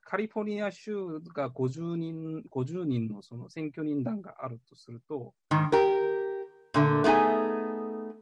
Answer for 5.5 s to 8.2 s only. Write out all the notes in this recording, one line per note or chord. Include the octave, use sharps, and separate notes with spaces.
G#2 D#3
G4 A#4
A#2 D3 A3
A3 B3 D#4 G#4 G#5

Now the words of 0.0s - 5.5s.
カリフォルニア州が50人、50人のその選挙人団があるとすると、